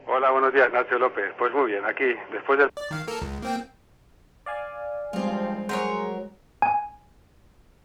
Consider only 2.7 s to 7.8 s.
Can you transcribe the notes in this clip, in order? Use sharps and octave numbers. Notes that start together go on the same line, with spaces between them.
D5
D#3 F5
A#3 A4 A#4
C#2
A#3 C4 G5
D5 F5 G#5
C#2 G2 F3 G3 G#3 C4 F4
F#3 G#4 A#4 C5 C#5
G#5